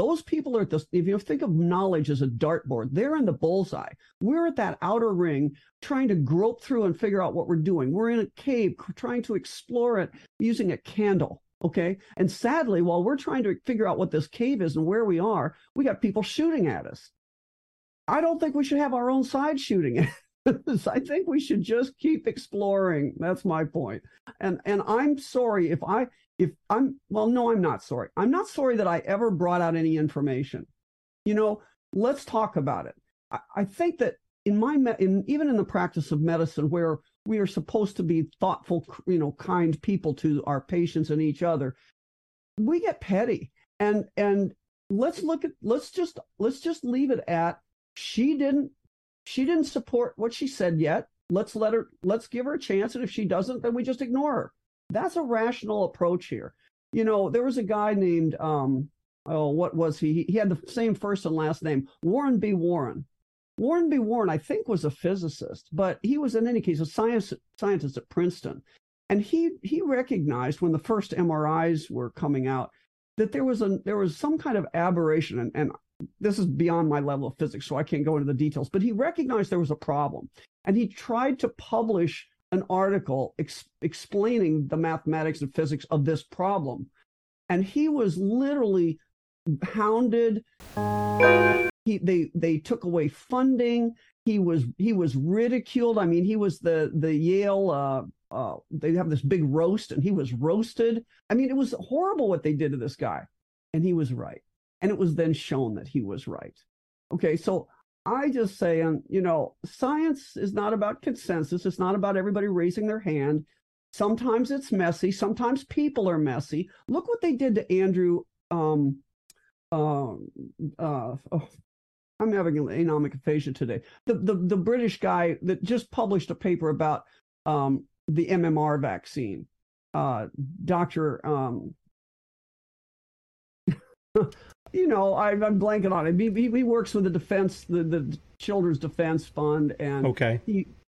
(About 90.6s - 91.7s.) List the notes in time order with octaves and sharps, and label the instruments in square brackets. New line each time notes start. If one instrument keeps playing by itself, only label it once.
[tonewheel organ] G#2 G#3
[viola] F4 F#4 [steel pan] B4 D#5 [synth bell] G6 D7